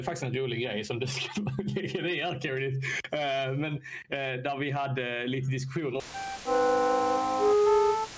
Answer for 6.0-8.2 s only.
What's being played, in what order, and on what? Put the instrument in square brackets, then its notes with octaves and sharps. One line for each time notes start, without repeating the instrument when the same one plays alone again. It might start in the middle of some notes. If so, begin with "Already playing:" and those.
[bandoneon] G5
[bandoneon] G#2 C4 [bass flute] B4
[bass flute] G#4
[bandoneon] A4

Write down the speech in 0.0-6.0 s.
är faktiskt en rolig grej som du ska lägga dig i eh, Men eh, där vi hade lite diskussioner